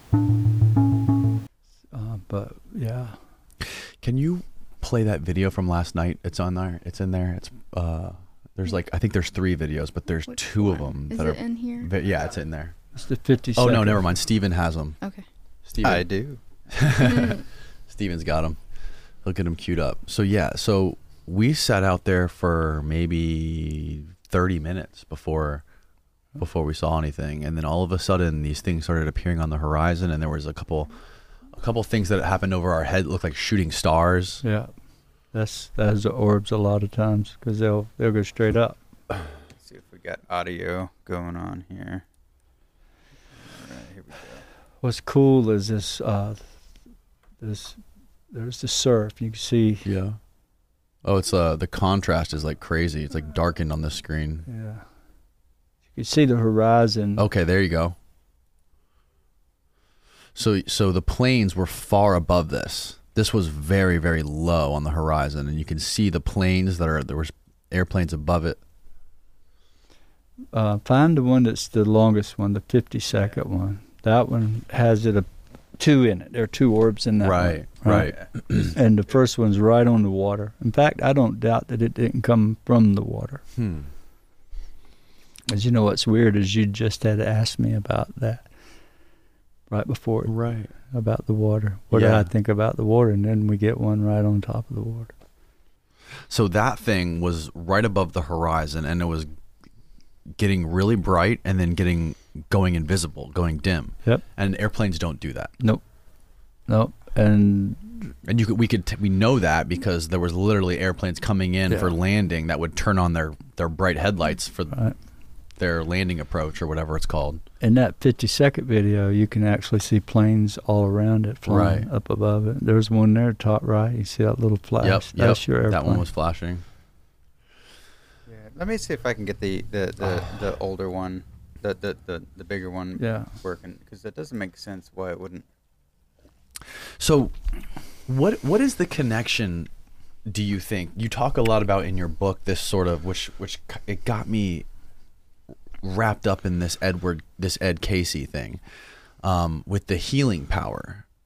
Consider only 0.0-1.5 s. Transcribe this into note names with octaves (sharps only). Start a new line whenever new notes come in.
A2 D4
A2
A2
A2
A2 C#4
A2
A2 C#4
A2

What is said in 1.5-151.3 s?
Uh, but yeah, Can you play that video from last night? It's on there. It's in there. It's uh, there's like I think there's three videos, but there's Which two of them Is that it are. in here? ve- yeah, it's in there. it's the 50 Oh no, never mind. Steven has them. Okay. Steven, I do. Steven's got them. He'll get them queued up. So yeah, so we sat out there for maybe 30 minutes before before we saw anything, and then all of a sudden these things started appearing on the horizon, and there was a couple a couple things that happened over our head, looked like shooting stars. Yeah, that's that's the orbs a lot of times because they'll they'll go straight up. Let's see if we got audio going on here. All right, here we go. What's cool is this uh, this there's the surf. You can see Yeah. Oh, it's uh the contrast is like crazy. It's like darkened on the screen. yeah, you can see the horizon. Okay, there you go. So so the planes were far above this. This was very very low on the horizon, and you can see the planes that are there was airplanes above it. Uh, find the one that's the longest one, the 50 second one. That one has it a two in it. There are two orbs in that. Right, one, right. right. and the first one's right on the water. In fact, I don't doubt that it didn't come from the water. Hmm. As you know, what's weird is you just had asked me about that right before it, Right. about the water. What Yeah. do I think about the water? And then we get one right on top of the water. So that thing was right above the horizon, and it was getting really bright, and then getting going invisible, going dim. Yep. And airplanes don't do that. Nope. Nope. And And you could, we could, t- we know that because there was literally airplanes coming in Yeah. for landing that would turn on their their bright headlights for Right. their landing approach or whatever it's called. In that 50 second video, you can actually see planes all around it flying Right. up above it. There's one there, top right. You see that little flash? Yep, That's yep. your airplane. That one was flashing. Yeah, let me see if I can get the the, the, the older one, the, the, the, the bigger one Yeah. working because that doesn't make sense why it wouldn't. So, what what is the connection? Do you think you talk a lot about in your book this sort of which which it got me wrapped up in this Edward this Ed Cayce thing um, with the healing power.